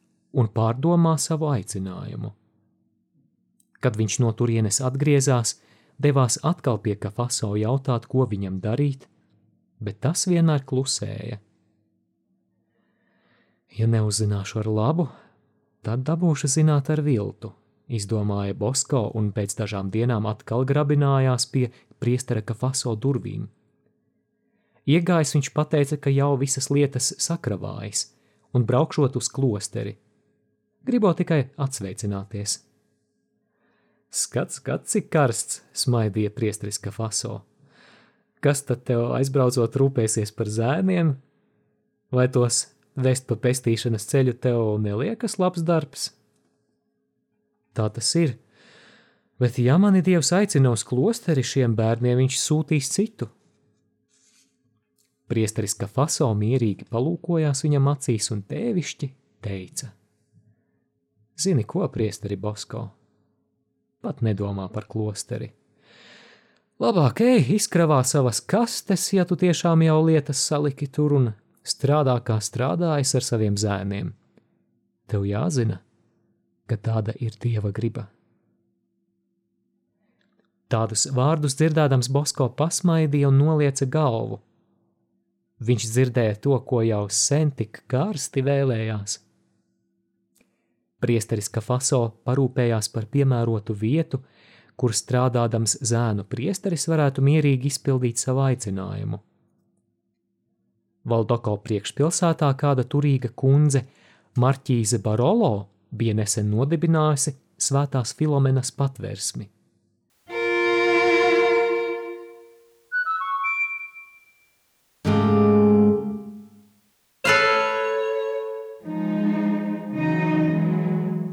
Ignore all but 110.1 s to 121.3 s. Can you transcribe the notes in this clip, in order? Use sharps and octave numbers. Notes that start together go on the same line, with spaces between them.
F4 A#4
F#6
E6
C#6
D7
G#2 C#3 G#3 A3 G4 F5
A4 B4 C#5 F5
F3 G#3 D#4
C#3 E3 F#3 D#4 D#5
E3 F#3 G#3